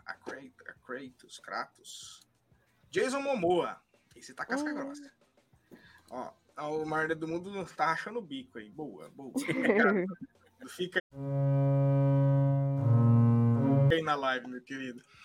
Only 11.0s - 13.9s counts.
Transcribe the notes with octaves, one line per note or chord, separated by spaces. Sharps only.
C#3
A#2
C#3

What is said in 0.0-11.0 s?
a, Kratos, Kratos, Jason Momoa. Esse tá casca hum. grossa. Ó, o Marley do Mundo tá rachando o bico aí. Boa, boa. Fica